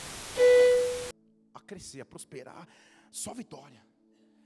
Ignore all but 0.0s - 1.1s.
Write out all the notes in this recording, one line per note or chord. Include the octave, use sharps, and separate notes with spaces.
B4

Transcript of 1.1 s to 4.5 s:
a crescer, a prosperar, só vitória.